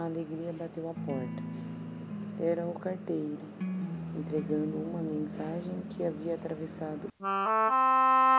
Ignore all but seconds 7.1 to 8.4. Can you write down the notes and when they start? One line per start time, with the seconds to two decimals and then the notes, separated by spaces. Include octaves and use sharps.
7.23 G3
7.46 A3
7.70 C4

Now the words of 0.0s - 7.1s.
alegria bateu à porta. Era o carteiro, entregando uma mensagem que havia atravessado